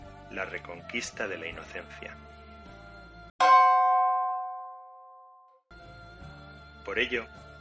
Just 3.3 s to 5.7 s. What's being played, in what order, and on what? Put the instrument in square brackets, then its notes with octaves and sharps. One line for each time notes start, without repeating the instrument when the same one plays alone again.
[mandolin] C5 F#5